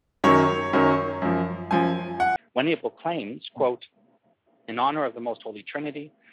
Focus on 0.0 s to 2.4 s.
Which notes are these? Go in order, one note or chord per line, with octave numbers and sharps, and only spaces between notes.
F#2 D#3 F#3 C#5
F#2 D#3 F#3
F#2 F3
F#2 F3 G#5
F#5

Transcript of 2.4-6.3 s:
when he proclaims, quote, in honor of the most holy Trinity,